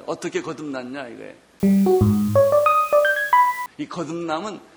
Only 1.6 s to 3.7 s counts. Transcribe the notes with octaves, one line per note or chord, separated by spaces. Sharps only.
G3
F#4
G#2
C#5
D5
D#6
D5
G6
G#6
B5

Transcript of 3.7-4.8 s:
이 거듭남은